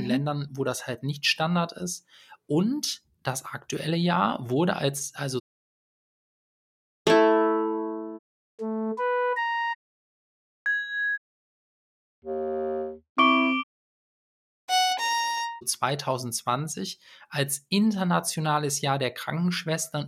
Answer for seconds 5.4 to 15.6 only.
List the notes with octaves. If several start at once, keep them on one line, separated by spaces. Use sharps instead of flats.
A3 E4
A3
B4
A#5
G#6
D#2
C4 E4 C#6 D6 D7 G7
F#5
A#5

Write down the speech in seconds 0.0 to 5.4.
mhm. Ländern, wo das halt nicht Standard ist. Und das aktuelle Jahr wurde als, also